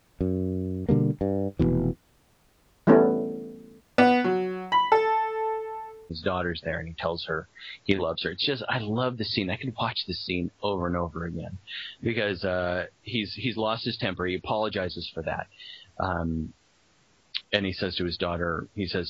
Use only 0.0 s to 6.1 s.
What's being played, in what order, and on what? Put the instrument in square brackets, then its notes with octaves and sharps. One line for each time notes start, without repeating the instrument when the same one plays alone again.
[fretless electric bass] F#2
B2 D3 G3 A#3
G2
F1 F#2 B2 E3
[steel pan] E3 G3 A3 B3 C#4
[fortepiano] B3
F#3
B5
A4